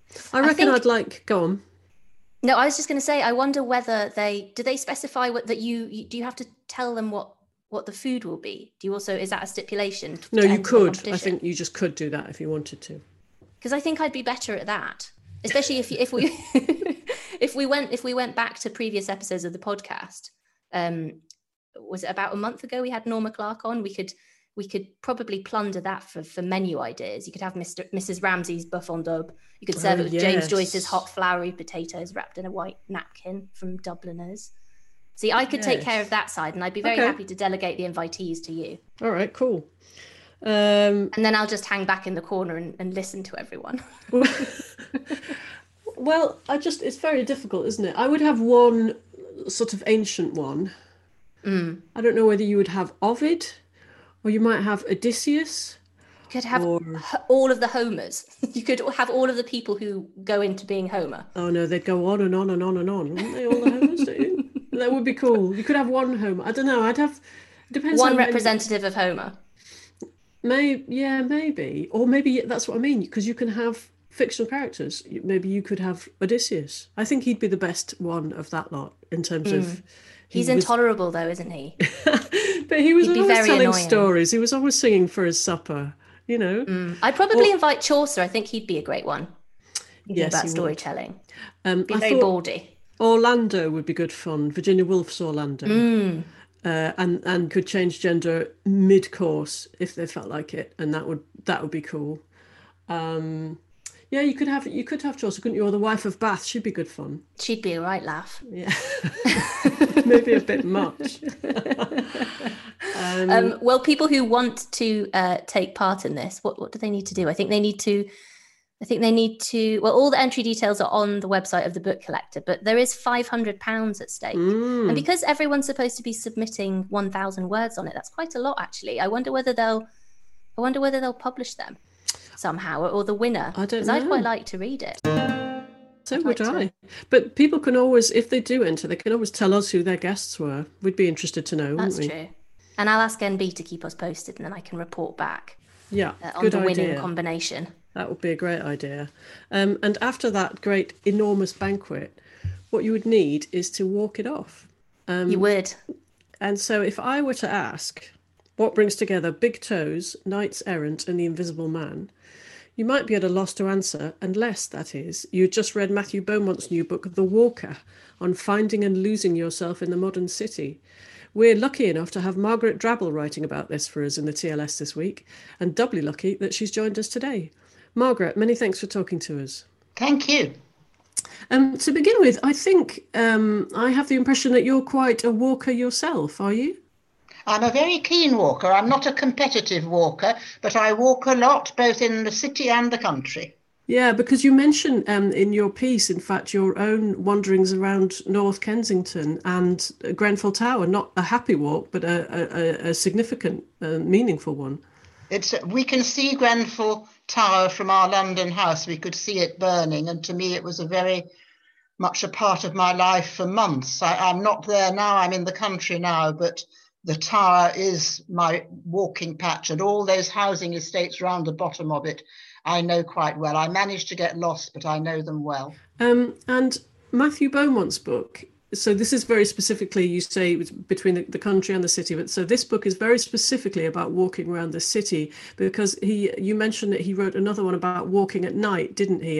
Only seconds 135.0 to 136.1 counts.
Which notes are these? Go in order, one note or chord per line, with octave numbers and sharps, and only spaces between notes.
D#3
C4
C4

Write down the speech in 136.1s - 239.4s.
So I'd would like to- I. But people can always, if they do enter, they can always tell us who their guests were. We'd be interested to know, wouldn't That's true. And I'll ask NB to keep us posted, and then I can report back Yeah, uh, on good the winning idea. combination. That would be a great idea. Um, and after that great, enormous banquet, what you would need is to walk it off. Um, you would. And so, if I were to ask what brings together Big Toes, Knights Errant, and the Invisible Man, you might be at a loss to answer, unless, that is, you had just read Matthew Beaumont's new book, The Walker, on finding and losing yourself in the modern city. We're lucky enough to have Margaret Drabble writing about this for us in the TLS this week, and doubly lucky that she's joined us today. Margaret, many thanks for talking to us. Thank you. Um, to begin with, I think um, I have the impression that you're quite a walker yourself, are you? I'm a very keen walker. I'm not a competitive walker, but I walk a lot, both in the city and the country. Yeah, because you mentioned um, in your piece, in fact, your own wanderings around North Kensington and Grenfell Tower. Not a happy walk, but a, a, a significant, uh, meaningful one. It's we can see Grenfell Tower from our London house. We could see it burning, and to me, it was a very much a part of my life for months. I, I'm not there now. I'm in the country now, but the tower is my walking patch, and all those housing estates round the bottom of it, I know quite well. I managed to get lost, but I know them well. Um, and Matthew Beaumont's book. So this is very specifically, you say, between the, the country and the city. But so this book is very specifically about walking around the city because he, you mentioned that he wrote another one about walking at night, didn't he?